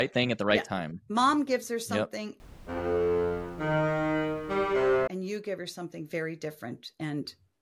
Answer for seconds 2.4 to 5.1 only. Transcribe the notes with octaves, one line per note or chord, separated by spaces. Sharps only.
F2
D#3
G3
C3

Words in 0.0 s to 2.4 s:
right thing at the right yeah. time. Mom gives her something, yep.